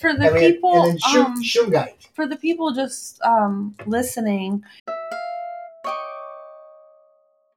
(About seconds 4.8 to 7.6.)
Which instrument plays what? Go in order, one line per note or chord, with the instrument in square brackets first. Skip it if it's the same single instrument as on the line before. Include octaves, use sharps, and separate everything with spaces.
[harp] E5
[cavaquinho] F5
[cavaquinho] C#5 D#5 D6 [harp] G5 C#6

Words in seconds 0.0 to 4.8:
for the and, we have- people, and then shung, um, shungite. for the people just um, listening,